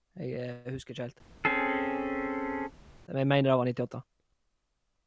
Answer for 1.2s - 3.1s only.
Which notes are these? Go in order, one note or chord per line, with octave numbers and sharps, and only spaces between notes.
C4 C#4 G#4 A4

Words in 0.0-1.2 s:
Jeg husker ikke helt.